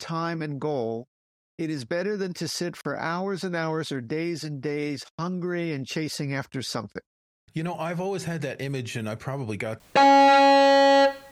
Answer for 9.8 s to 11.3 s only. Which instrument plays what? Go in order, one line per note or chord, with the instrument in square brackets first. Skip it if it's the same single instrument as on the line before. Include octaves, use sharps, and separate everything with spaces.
[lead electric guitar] C#5 G#5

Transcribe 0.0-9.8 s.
time and goal, it is better than to sit for hours and hours or days and days hungry and chasing after something. You know, I've always had that image, and I probably got